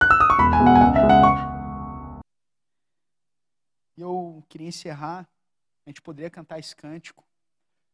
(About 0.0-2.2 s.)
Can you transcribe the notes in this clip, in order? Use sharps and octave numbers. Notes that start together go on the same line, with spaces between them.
F#6
E6
D#6
C#6
E1 B5
G#5
E2 B2 G#3
F#5
G#5
C#2 F#5
E5
C#3 G#3
F#5
C#6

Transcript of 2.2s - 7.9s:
E eu queria encerrar, a gente poderia cantar esse cântico